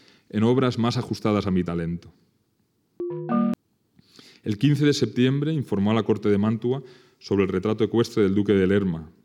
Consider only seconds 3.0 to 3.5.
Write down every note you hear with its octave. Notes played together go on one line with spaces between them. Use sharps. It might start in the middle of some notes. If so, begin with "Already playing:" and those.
Already playing: F4
D#3
G3 A#3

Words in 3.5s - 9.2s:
El 15 de septiembre informó a la corte de Mantua sobre el retrato ecuestre del duque de Lerma,